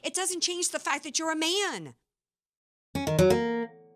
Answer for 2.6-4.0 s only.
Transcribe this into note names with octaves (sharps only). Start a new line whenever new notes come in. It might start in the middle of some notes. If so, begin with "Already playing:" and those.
C#4
D#3
F#3
A#3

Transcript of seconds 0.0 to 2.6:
It doesn't change the fact that you're a man.